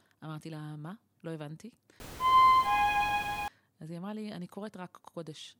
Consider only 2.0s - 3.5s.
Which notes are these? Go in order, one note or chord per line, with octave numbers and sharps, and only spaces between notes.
C6
G#5